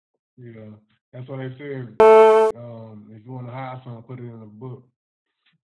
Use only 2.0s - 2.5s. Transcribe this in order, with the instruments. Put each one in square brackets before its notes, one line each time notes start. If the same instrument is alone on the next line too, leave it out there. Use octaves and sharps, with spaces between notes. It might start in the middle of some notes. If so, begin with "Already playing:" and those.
Already playing: [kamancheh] A3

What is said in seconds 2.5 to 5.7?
Um, if you want to hide something, put it in a book.